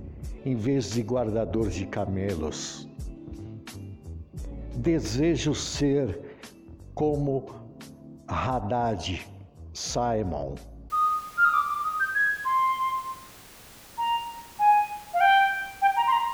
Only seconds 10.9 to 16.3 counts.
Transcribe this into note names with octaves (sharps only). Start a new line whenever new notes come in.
D#6
F6
D#6
D6
D6
D#6
G6
G#6
C6
A#5
G#5
F5
G5
G5
A#5
C6
A#5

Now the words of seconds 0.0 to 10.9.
em vez de guardador de camelos. Desejo ser como Haddad, Simon,